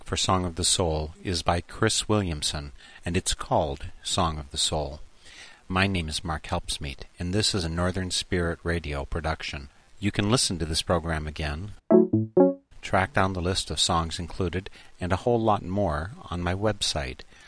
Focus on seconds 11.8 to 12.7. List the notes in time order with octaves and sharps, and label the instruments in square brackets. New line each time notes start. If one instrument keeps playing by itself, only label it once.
[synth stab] F#3 A3 E4
A2
F#3 C#4